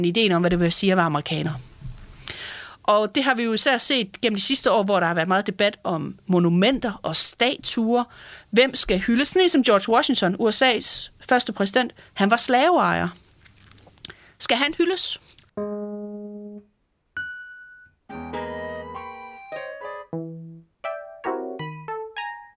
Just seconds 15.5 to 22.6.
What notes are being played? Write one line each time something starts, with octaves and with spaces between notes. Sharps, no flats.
G#3
F#6
E2 G#3 C#4 G5
A#3 G#4 B4 D#5 B5
G5 C6 C#6
C5 C#5 D#5
G#4 C5 D5 B5
E3
D5 E5 G5
C4 E4 F#4 G4 A#4 C#5
D#3 B5 D#7
A4
G#5 A#5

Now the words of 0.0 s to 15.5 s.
ideen om, hvad det vil sige at være amerikaner. Og det har vi jo især set gennem de sidste år, hvor der har været meget debat om monumenter og statuer. Hvem skal hyldes? Sådan som George Washington, USA's første præsident, han var slaveejer. Skal han hyldes?